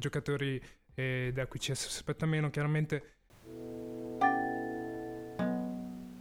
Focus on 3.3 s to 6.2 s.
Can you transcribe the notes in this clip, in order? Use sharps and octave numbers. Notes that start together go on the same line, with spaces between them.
B2 E4 A4
C#4 G4 F#5 G5 A6
F#3 G#3 B3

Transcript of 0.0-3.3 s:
giocatori eh, da cui ci si aspetta meno, chiaramente